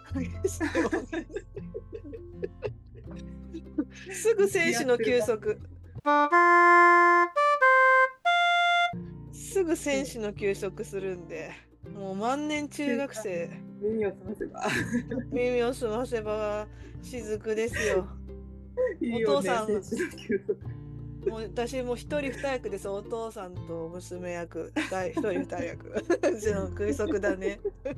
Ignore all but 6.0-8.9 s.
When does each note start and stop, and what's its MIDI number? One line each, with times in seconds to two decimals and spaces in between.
6.06 6.24 62
6.32 7.23 65
7.36 7.54 74
7.62 8.04 72
8.26 8.85 77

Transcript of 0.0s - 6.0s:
激しい女すぐ選手の休息